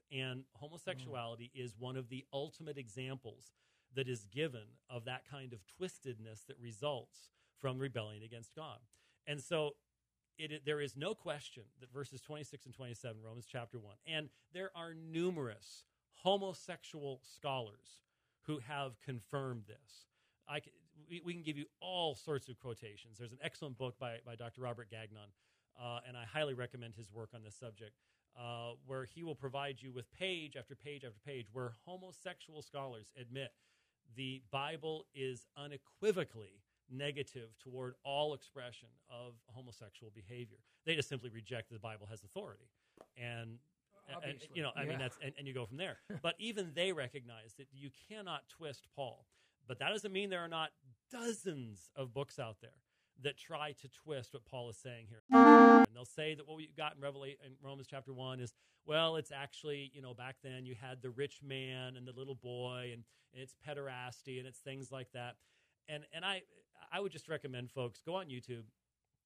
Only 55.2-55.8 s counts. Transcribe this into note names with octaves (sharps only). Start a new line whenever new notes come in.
A#3 C4
D4
C4